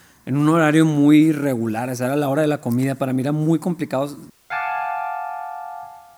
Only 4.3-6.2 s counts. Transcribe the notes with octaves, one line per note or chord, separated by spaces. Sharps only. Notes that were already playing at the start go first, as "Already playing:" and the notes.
F5 F#5 G#5 A5 D6